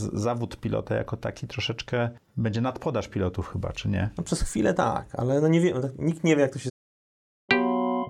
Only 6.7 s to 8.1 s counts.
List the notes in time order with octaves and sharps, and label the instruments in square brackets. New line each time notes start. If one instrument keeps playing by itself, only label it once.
[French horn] F#3 [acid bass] B3 [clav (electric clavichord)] G4 [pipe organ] F5 B5 C6